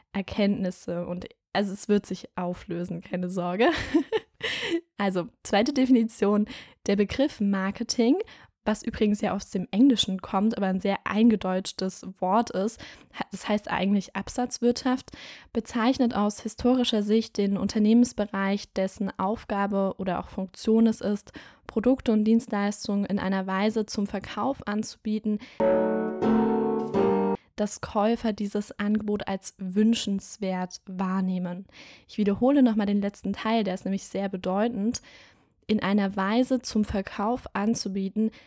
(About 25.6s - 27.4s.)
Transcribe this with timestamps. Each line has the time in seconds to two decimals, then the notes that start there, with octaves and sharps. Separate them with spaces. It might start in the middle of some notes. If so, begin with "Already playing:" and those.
Already playing: F#3 A3 D#4
26.22 D3 A3 C4 F#4 A#4
26.94 G3 A#3 D4 G4 A#4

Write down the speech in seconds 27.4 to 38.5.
dass Käufer dieses Angebot als wünschenswert wahrnehmen. Ich wiederhole nochmal den letzten Teil, der ist nämlich sehr bedeutend in einer Weise zum Verkauf anzubieten,